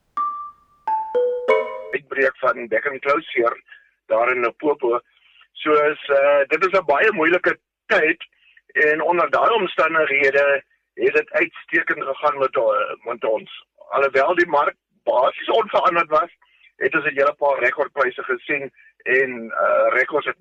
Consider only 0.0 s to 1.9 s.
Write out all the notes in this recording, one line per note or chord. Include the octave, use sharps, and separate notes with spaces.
D6
A5
B4
A4 C5 D#5 B5 C6 C#7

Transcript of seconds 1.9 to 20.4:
uitbreek van Becken Closure daar in Limpopo. So is uh, dit is 'n baie moeilike tyd en onder daai omstandighede het dit uitstekend gegaan met met ons alhoewel die mark basies onveranderd was, het ons 'n hele paar rekordpryse gesien en uh rekords het